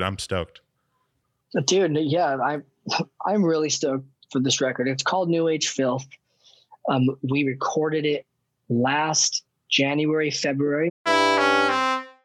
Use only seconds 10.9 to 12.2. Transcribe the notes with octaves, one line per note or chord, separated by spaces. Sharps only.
G2 E4
C#4
C4